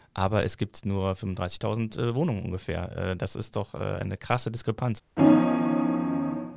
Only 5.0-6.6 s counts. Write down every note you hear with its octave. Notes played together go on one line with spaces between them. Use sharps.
E2 B2 D#3 F3 C#4 D#4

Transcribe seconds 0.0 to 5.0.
Aber es gibt nur 35.000 äh, Wohnungen ungefähr. Äh, das ist doch äh, eine krasse Diskrepanz.